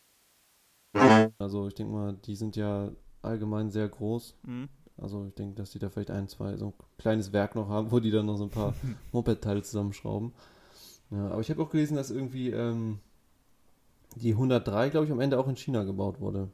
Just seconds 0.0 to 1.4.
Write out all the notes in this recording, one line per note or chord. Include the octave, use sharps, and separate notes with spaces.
G#2
C3
A2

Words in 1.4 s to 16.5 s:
Also ich denke mal, die sind ja allgemein sehr groß. Mhm. Also ich denke, dass die da vielleicht ein, zwei, so ein kleines Werk noch haben, wo die dann noch so ein paar Moped-Teile zusammenschrauben. Ja, aber ich habe auch gelesen, dass irgendwie ähm, die 103, glaube ich, am Ende auch in China gebaut wurde.